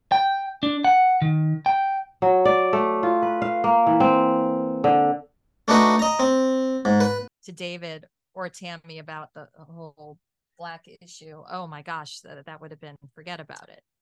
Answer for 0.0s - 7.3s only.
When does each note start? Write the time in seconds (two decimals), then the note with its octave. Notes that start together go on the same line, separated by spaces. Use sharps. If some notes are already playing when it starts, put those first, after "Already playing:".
0.12 G5
0.63 D4
0.85 F#5
1.22 D#3
1.66 G5
2.22 F#3
2.45 D5
2.73 A3
3.03 F4
3.22 B4
3.42 F5
3.64 A#3
3.87 E3
4.00 C4
4.84 D3
5.68 A3 D4 D#4 F#4 B4
5.99 D#5 A#5
6.19 C4
6.85 G#2
7.01 B4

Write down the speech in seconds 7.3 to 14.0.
to David or Tammy about the whole black issue, oh my gosh, that, that would have been forget about it.